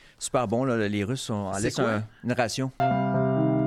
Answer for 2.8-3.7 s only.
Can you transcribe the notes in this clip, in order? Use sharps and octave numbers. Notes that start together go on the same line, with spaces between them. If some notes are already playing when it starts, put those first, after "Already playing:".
Already playing: C3 F5
G3
C3
D#3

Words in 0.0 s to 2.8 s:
Super bon, là, les Russes C'est laisse un- une ration.